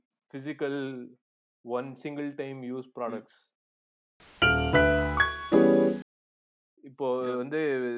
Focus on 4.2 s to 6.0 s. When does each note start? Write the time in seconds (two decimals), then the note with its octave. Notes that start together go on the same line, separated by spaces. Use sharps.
4.42 D#1 F6 D7 F7 F#7
4.73 D2 B4 E5 F#6 B6
5.17 C#6 G#6
5.52 E3 G3 B3 C#4 G#4 C#5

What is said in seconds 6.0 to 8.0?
இப்போ Yeah. வந்து